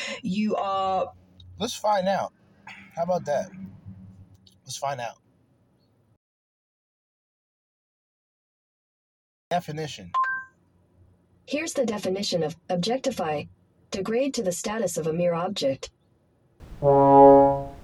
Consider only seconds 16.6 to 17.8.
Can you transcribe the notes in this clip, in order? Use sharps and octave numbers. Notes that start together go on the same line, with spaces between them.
C#3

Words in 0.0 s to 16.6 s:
you are Let's find out. How about that? Let's find out. Definition. Here's the definition of objectify degrade to the status of a mere object.